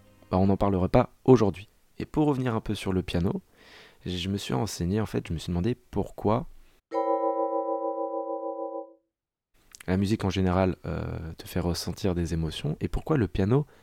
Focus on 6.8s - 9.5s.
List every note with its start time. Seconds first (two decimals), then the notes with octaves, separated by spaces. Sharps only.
6.91 E4 A#4 C5 C#5 G5 B5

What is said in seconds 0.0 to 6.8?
bah, on n'en parlerait pas aujourd'hui. Et pour revenir un peu sur le piano, je me suis renseigné, en fait, je me suis demandé pourquoi